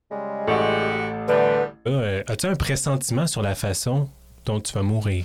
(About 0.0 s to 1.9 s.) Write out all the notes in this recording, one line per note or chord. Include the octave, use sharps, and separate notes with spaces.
C#3 G3 G#3
A1 A3 F#4 G4
E2 D3 G3 B4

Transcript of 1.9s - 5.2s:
Euh, As-tu un pressentiment sur la façon dont tu vas mourir?